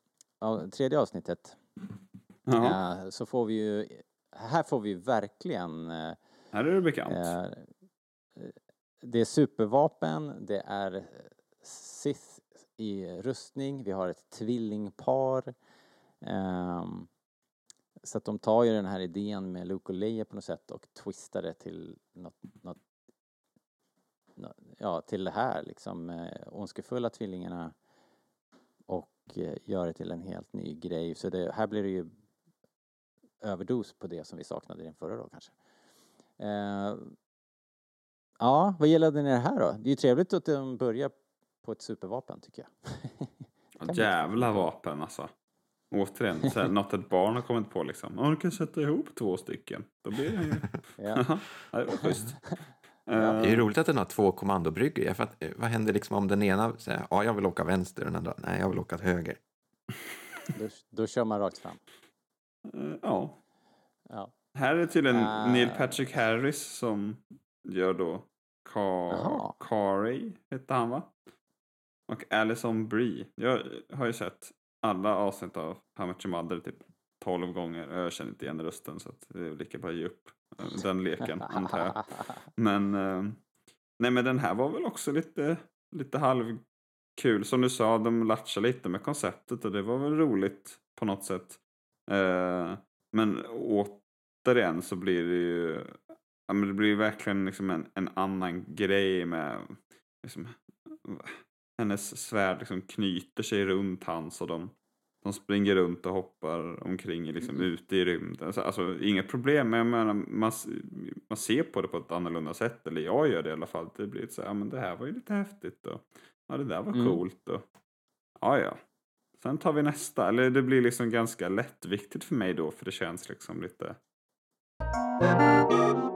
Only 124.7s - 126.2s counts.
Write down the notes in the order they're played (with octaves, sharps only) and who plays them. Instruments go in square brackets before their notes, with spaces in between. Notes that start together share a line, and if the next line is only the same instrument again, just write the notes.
[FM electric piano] A#1 [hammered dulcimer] D#4
[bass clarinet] B3 [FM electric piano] F5 C#6
[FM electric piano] B2 [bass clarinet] F3 [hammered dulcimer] A#3 G4 [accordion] F4 C5 C#5
[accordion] D#2 F6 [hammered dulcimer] F#3 A4 [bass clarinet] D4
[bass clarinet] C#3 [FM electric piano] B3 F4 [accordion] G#4 D#5 D6
[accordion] C4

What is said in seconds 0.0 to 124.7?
ja, tredje avsnittet, eh, så får vi ju, här får vi verkligen eh, här är det bekant. Eh, Det är supervapen, det är Sith i rustning, vi har ett tvillingpar. Ehm, Så att de tar ju den här idén med Luke och Leia på något sätt och twistar det till något, något nå- ja, till det här liksom eh, ondskefulla tvillingarna och eh, gör det till en helt ny grej. Så det, här blir det ju överdos på det som vi saknade i den förra då kanske. Eh, ja, vad gillade ni det här då? Det är ju trevligt att de börjar på ett supervapen tycker jag. Ja, Jävla vapen alltså. Återigen, så här, något ett barn har kommit på liksom. Ja, du kan sätta ihop två stycken. Då blir det ju... Ja. ja, det var schysst. Det är ju roligt att den har två kommandobryggor. Ja, för att, eh, vad händer liksom om den ena säger ja, jag vill åka vänster och den andra nej, jag vill åka höger. Då, då kör man rakt fram. eh, ja. Ja. Här är tydligen Ah. Neil Patrick Harris som gör då. Car Carey, hette han va? Och Alison Brie. Jag har ju sett alla avsnitt av How Much Your Mother typ 12 gånger. Jag känner inte igen rösten så det är lika bara att ge upp eh, den leken antar jag. Men, eh, nej men den här var väl också lite, lite halvkul. Som du sa, de latchade lite med konceptet och det var väl roligt på något sätt. Eh, men återigen så blir det ju, ja men det blir verkligen liksom en, en annan grej med, liksom, hennes svärd liksom knyter sig runt hans och de, de springer runt och hoppar omkring liksom ute i rymden. Alltså, alltså inget problem, men jag menar, man, man ser på det på ett annorlunda sätt. Eller jag gör det i alla fall. Det blir så här, ja men det här var ju lite häftigt och ja det där var Mm. coolt och ja ja. Sen tar vi nästa. Eller det blir liksom ganska lättviktigt för mig då för det känns liksom lite